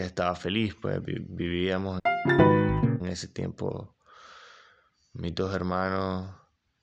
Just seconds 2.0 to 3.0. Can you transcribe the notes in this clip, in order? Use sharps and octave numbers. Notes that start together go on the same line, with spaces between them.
F5
C#3 F4 A6
G#2 D#3 F#4 B4
G#1
A#2 C#3 A#3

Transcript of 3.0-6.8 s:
en ese tiempo mis dos hermanos